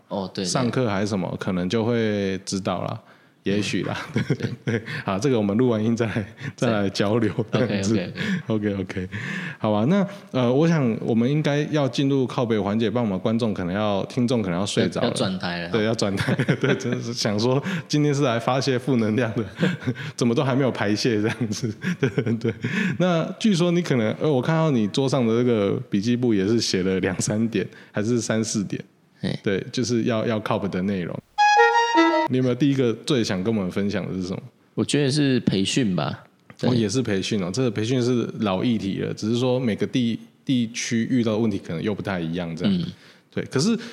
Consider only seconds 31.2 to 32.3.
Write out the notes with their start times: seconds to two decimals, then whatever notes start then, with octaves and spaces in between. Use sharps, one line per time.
31.38 G#5
31.58 A#4
31.72 A#5
31.96 E4
32.12 D#5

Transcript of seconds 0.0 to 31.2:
哦，对，上课还是什么，可能就会知道了。也许啦，对对对，好，这个我们录完音再来再来交流。OK OK OK OK，好吧，那呃，我想我们应该要进入靠北环节，帮我们观众可能要听众可能要睡着了，要转台了，对，要转台， 对，真的是想说今天是来发泄负能量的，怎么都还没有排泄这样子， 对对。那据说你可能，呃，我看到你桌上的这个笔记簿也是写了两三点，还是三四点？对，就是要要靠谱的内容。